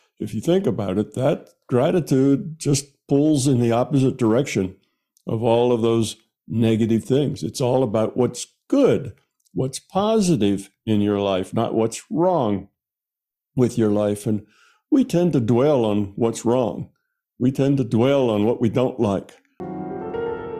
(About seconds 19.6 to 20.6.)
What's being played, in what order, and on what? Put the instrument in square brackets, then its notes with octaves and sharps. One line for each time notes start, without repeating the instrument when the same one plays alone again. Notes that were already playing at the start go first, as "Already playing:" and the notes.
Already playing: [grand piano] F#2 D#3 G3 C4 F4 F#4
G4
A4
A#4
A4
A4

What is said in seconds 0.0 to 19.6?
If you think about it that gratitude just pulls in the opposite direction of all of those negative things. It's all about what's good, what's positive in your life, not what's wrong with your life. And we tend to dwell on what's wrong. We tend to dwell on what we don't like,